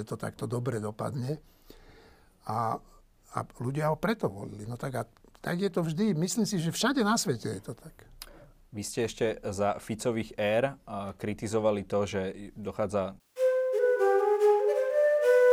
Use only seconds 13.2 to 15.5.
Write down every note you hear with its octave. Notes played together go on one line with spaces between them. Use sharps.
C5
G#4
B4
G4
G#4
G#4
C5
D5
C5
D5
B4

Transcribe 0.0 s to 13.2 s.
to takto dobre dopadne. A, a ľudia ho preto volili. No tak, a, tak je to vždy. Myslím si, že všade na svete je to tak. Vy ste ešte za Ficových ér kritizovali to, že dochádza